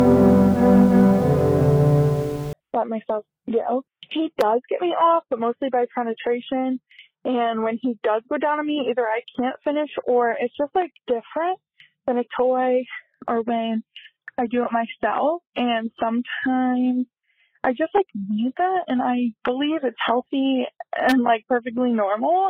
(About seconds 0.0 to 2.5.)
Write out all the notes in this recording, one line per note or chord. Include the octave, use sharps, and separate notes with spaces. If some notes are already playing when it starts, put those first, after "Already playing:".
Already playing: F2 C3 G3 B3
G3 B3
F2 C3 G3 B3
D3